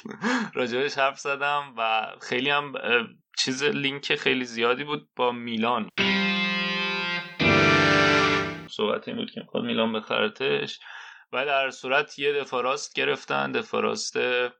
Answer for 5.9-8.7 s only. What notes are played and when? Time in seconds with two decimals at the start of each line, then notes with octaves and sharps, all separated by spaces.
5.99 F3 G3 C#7 F7
7.40 D2 G2 D3 E3 G3 A#3 D4 D#4